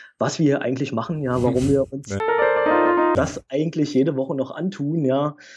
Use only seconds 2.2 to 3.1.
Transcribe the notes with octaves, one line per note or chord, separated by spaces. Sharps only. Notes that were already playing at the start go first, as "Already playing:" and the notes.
Already playing: A4
A#4
D5
C5
D5
D#4
F4
F4
D#4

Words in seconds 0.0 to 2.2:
was wir hier eigentlich machen, ja, warum wir uns ja.